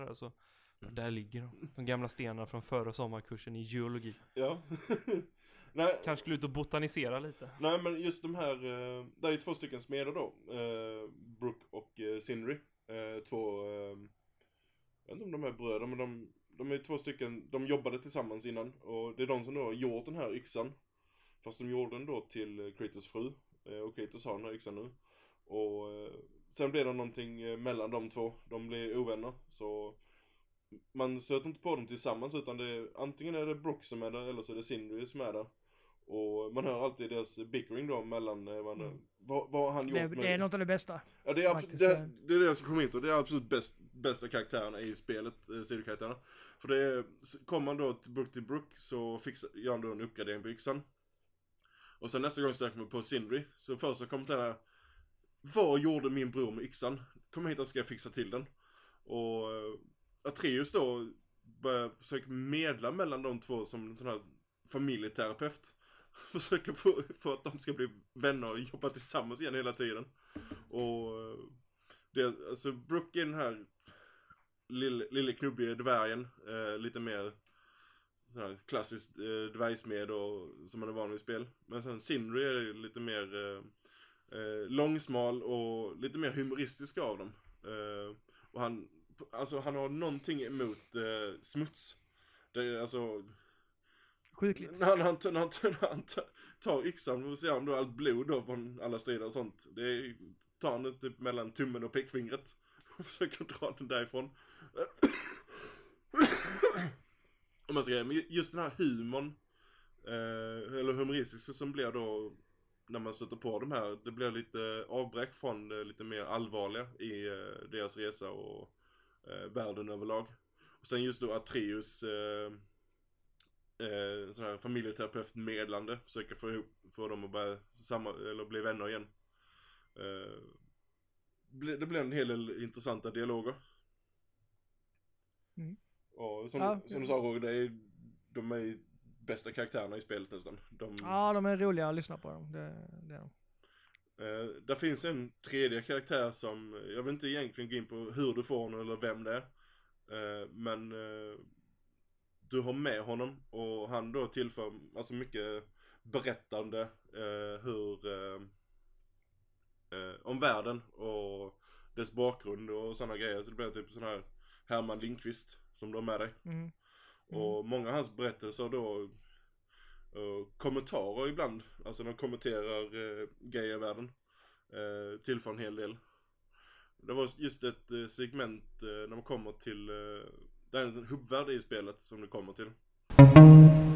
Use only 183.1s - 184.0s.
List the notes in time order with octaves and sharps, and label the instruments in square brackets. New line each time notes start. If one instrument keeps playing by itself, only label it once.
[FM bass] C#3
D#3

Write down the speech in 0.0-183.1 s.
där så där ligger de. De gamla stenarna från förra sommarkursen i geologi. Ja. nej, Kanske skulle ut och botanisera lite. nej men just de här, eh, det är ju två stycken smeder då. Eh, Brooke och eh, Sindri. Eh, två, eh, jag vet inte om de är bröder men de, de är två stycken, de jobbade tillsammans innan. Och det är de som då har gjort den här yxan. Fast de gjorde den då till Kratos fru. Eh, och Kratos har den här yxan nu. Och eh, sen blev det någonting eh, mellan de två. De blev ovänner. Så man söter inte på dem tillsammans utan det är, antingen är det Brook som är där eller så är det Sindri som är där. Och man hör alltid deras bickering då mellan eh, vad, Mm. vad, han gjort Det, med... det är något av det bästa. Ja, det är, absolut, det, eh. det är det ska komma in på. Det är absolut bäst, bästa karaktärerna i spelet, eh, sidokaraktärerna. För det är, kommer man då till Brook till Brook så fixar, gör han då en uppgradering på yxan. Och sen nästa gång söker man på Sindri, så första kommentaren är Vad gjorde min bror med yxan? Kom hit så ska jag fixa till den. Och uh, Atreus då börjar försöka medla mellan de två som en sån här familjeterapeut. Försöker få, få att de ska bli vänner och jobba tillsammans igen hela tiden. Och eh, det, alltså Brooke är den här lille, lille knubbiga dvärgen, eh, lite mer sån här klassiskt eh, dvärgsmed och, som man är van vid i spel. Men sen Sindri är lite mer eh, eh, långsmal och lite mer humoristisk av dem. Eh, och han, alltså han har någonting emot eh, smuts. Det är alltså, Sjukligt. när han, när han, när han tar yxan och ser han då allt blod då från alla strider och sånt. Det är, tar han typ mellan tummen och pekfingret. Och försöker dra den därifrån. Om man ska säga, men just den här humorn. Eh, eller humoristiska som blir då när man stöter på de här. Det blir lite avbräck från det lite mer allvarliga i eh, deras resa och eh, världen överlag. Och sen just då Atreus eh, eh, sån här familjeterapeut medlande, försöker få, ihop, få dem att börja samma, eller bli vänner igen. Eh, det blev en hel del intressanta dialoger. Mm. Och som, Ja. som du sa Roger, det är, de är bästa karaktärerna i spelet nästan. De, Ja, de är roliga att lyssna på dem. Det, det är de. Eh, där finns en tredje karaktär som, jag vill inte egentligen gå in på hur du får honom eller vem det är. Eh, men eh, du har med honom och han då tillför alltså mycket berättande eh, hur eh, eh, om världen och dess bakgrund och sådana grejer. Så det blir typ sån här Herman Lindqvist som du har med dig. Mm. Och många av hans berättelser då uh, kommentarer ibland, alltså när de kommenterar uh, grejer i världen, uh, tillför en hel del. Det var just ett uh, segment uh, när man kommer till, det är en hubbvärld i spelet som du kommer till.